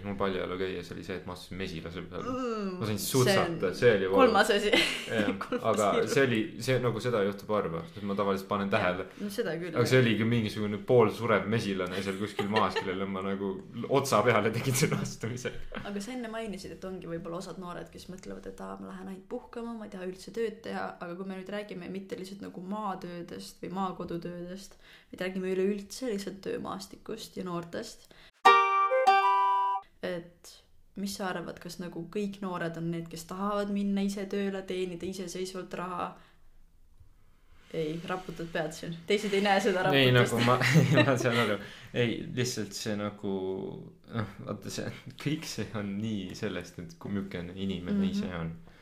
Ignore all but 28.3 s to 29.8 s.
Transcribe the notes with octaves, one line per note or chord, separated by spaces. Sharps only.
G4 A#4 D6
C5
G4 G5
B5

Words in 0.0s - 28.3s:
mul pallijalu käies oli see, et ma astusin mesilase peale. mm,. ma sain sutsata, see oli kolmas asi. aga see oli, see nagu seda juhtub harva, sest ma tavaliselt panen tähele. no seda küll. aga see oligi mingisugune poolsurev mesilane seal kuskil maas, kellele ma nagu otsa peale tegin selle astumisega. aga sa enne mainisid, et ongi võib-olla osad noored, kes mõtlevad, et aa, ma lähen ainult puhkama, ma ei taha üldse tööd teha, aga kui me nüüd räägime mitte lihtsalt nagu maatöödest või maakodutöödest, vaid räägime üleüldse lihtsalt töömaastikust ja noortest,